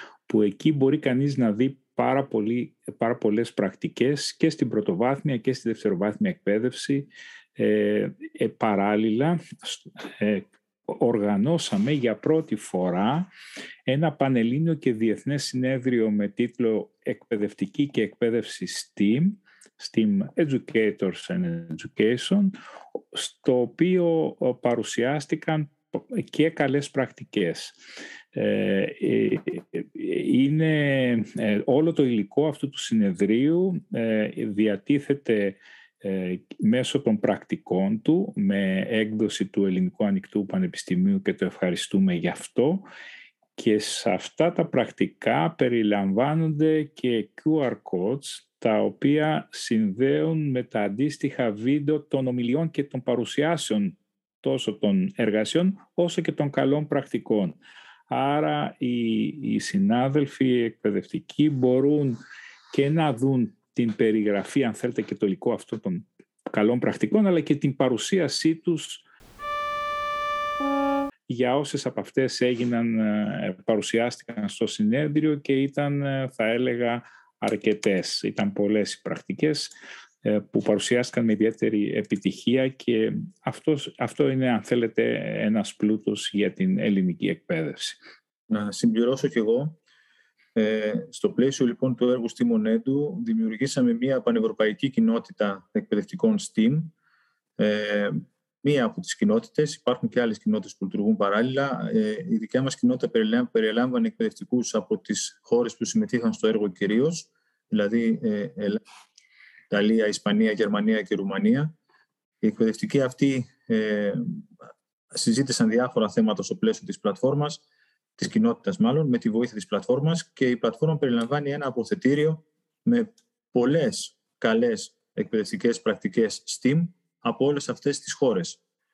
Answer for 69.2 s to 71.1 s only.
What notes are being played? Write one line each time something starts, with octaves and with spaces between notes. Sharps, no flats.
D5
C#4